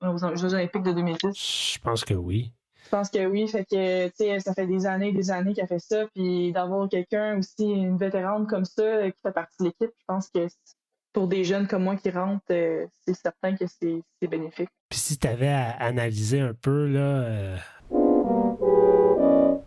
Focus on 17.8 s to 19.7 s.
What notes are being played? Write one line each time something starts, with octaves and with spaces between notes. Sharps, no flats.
B3 C4 D4 D#4 F4 G#4
B2 G3 A#3
A2 F#3 G4 G#4 B4
F#2 B3 C#4 E4 D5 D#5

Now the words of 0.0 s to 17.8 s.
Jeux Olympiques de 2010. Je pense que oui. Je pense que oui, fait que tu sais, ça fait des années et des années qu'elle fait ça, puis d'avoir quelqu'un aussi, une vétérane comme ça euh, qui fait partie de l'équipe, je pense que pour des jeunes comme moi qui rentrent, euh, c'est certain que c'est c'est bénéfique. Puis si tu avais à analyser un peu, là, euh,